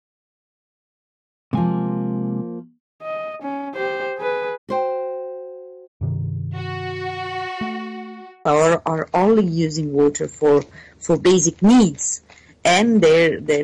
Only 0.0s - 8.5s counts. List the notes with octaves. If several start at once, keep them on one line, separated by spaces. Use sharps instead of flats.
C3 F3 G#3 A#3 G#5
D#5
C#4
G4 C5
G#4 B4
F#4 C5 G5
G2 C3 D#3
F#4
A3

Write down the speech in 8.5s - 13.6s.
are are only using water for for basic needs, and their their